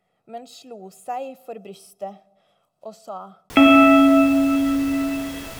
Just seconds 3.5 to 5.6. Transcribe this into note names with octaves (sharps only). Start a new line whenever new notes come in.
C#4 E5